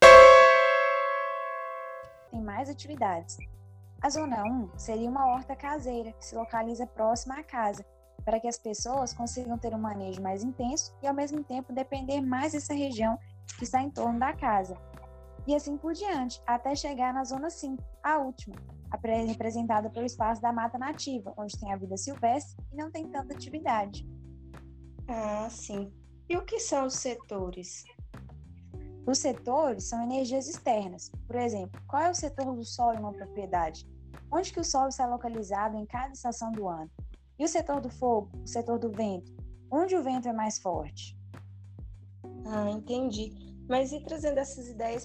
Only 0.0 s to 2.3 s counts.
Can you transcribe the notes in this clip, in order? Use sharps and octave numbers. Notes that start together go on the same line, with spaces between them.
C5 C#5 E5 C#6